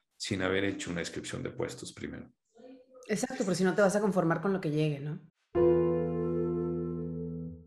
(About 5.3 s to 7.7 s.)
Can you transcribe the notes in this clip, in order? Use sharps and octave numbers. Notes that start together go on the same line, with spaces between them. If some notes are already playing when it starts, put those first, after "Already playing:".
E2 F4 A4 B4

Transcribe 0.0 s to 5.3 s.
sin haber hecho una descripción de puestos primero. Exacto, pero si no te vas a conformar con lo que llegue, ¿no?